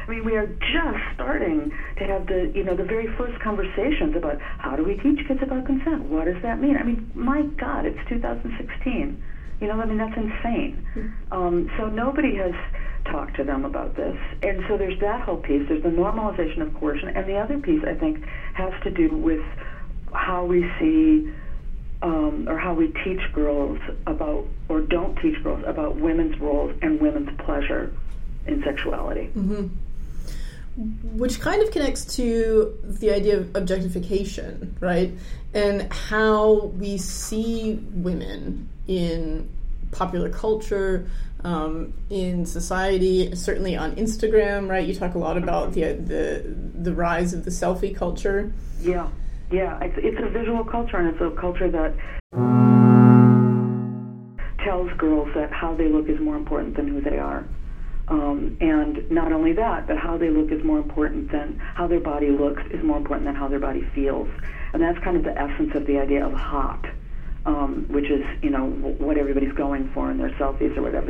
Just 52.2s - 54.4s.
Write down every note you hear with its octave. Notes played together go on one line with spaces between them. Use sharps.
B2 G#3